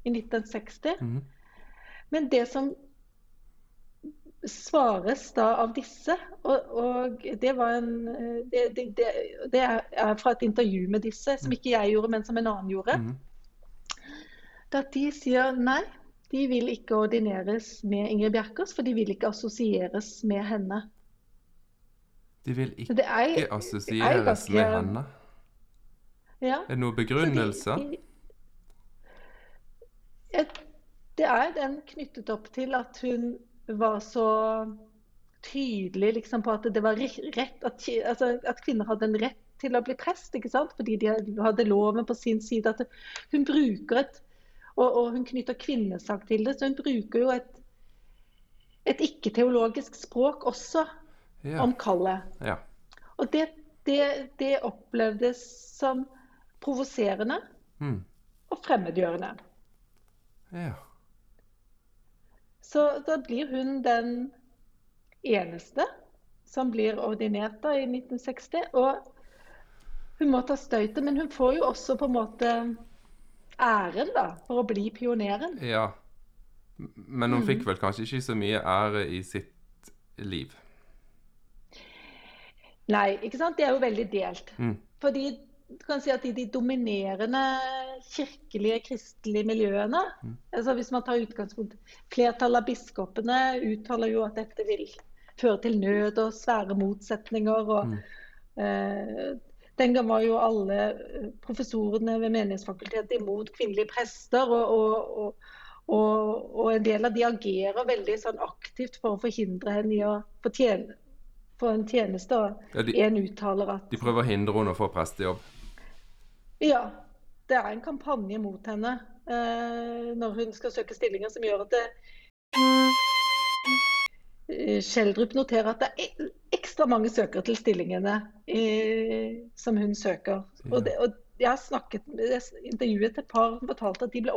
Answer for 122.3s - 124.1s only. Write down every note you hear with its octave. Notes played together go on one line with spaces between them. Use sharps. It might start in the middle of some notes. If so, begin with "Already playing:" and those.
C4 C6
C4 C#6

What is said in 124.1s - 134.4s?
eh, Schjelderup noterer at det er ekstra mange søkere til stillingene eh, som hun søker. Og, det, og jeg har snakket, jeg intervjuet et par som fortalte at de ble